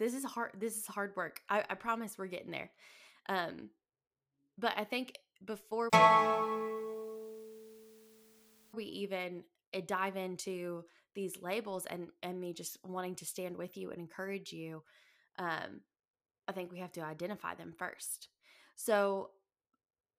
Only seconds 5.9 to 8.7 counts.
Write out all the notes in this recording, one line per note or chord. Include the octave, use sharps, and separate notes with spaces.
A3 C#5 E5 G#5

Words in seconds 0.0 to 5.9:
This is hard this is hard work. I, I promise we're getting there. Um but I think before